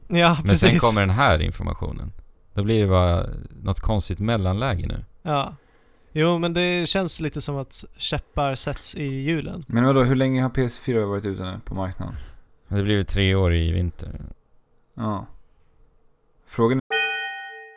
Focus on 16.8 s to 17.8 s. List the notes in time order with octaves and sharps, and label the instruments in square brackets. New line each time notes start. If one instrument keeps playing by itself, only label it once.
[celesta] A4 G5 F#6 A#6 D#7 G7